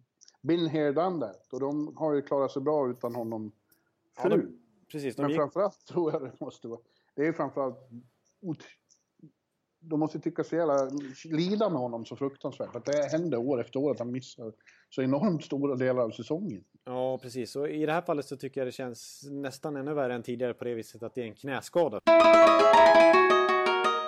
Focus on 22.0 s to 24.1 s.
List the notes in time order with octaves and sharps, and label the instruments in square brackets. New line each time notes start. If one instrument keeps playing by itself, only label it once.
[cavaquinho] E4
E4 D#6
E5
C#5 D#5
G#4 E5
E4 A#5
G#5
E4
G#5
F#4
D#5
F#4
A#4
D#5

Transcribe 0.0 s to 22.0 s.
been here, done that. Och de har ju klarat sig bra utan honom Ja, förut. de, precis, de Men gick, framförallt tror jag det måste vara... Det är framförallt... De måste tycka så jävla... Lida med honom så fruktansvärt. Att det händer år efter år att han missar så enormt stora delar av säsongen. Ja, precis. Och i det här fallet så tycker jag det känns nästan ännu värre än tidigare på det viset att det är en knäskada.